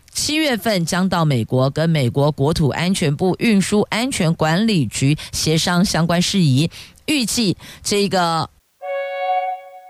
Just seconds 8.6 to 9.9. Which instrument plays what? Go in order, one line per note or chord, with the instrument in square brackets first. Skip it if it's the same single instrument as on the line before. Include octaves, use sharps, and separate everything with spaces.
[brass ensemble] C#5 [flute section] F#5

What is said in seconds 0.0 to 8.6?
七月份将到美国跟美国国土安全部运输安全管理局协商相关事宜，预计这个。